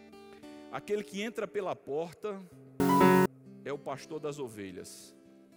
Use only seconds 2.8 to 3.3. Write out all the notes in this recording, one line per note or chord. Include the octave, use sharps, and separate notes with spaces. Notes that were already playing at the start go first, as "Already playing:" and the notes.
Already playing: C#3 F#3
B5
C#3 F#3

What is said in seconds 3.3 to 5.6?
é o pastor das ovelhas.